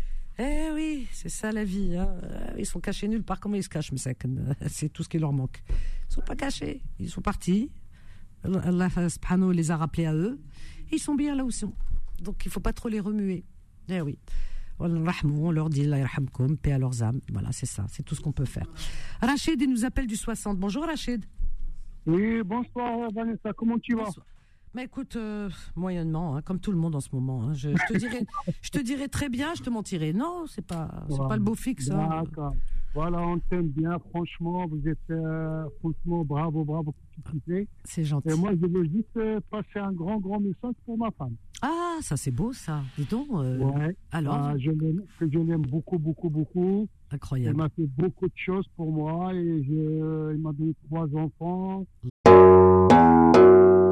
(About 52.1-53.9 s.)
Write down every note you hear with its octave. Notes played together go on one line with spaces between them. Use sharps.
F#2
E2
F#2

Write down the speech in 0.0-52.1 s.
Eh oui, c'est ça la vie. Hein. Euh, Ils sont cachés nulle part. Comment ils se cachent, mais c'est c'est tout ce qui leur manque. Ils sont pas cachés. Ils sont partis. Allah subhanahu les a rappelés à eux. Ils sont bien là où ils sont. Donc il faut pas trop les remuer. Eh oui. On leur dit paix à leurs âmes. Voilà, c'est ça. C'est tout ce qu'on peut faire. Rachid, il nous appelle du 60. Bonjour, Rachid. Oui, bonsoir Vanessa, comment tu vas? Mais écoute, euh, moyennement, hein, comme tout le monde en ce moment. hein. Je, je te dirais, je te dirais très bien, je te mentirais. Non, c'est pas, c'est pas le beau fixe. hein. D'accord. Voilà, on t'aime bien, franchement, vous êtes euh, franchement bravo, bravo. C'est gentil. Et moi, je veux juste euh, passer un grand, grand message pour ma femme. Ah, ça c'est beau, ça. Dis donc. euh, Ouais. Alors, Ah, je l'aime, que je l'aime beaucoup, beaucoup, beaucoup. Incroyable. m'a fait beaucoup de choses pour moi et je, il m'a donné trois enfants.